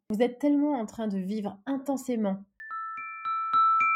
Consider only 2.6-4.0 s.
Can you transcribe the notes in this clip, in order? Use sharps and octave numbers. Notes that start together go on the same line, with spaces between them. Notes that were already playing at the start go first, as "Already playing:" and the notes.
Already playing: A6
E6
D7
E6
E6
D7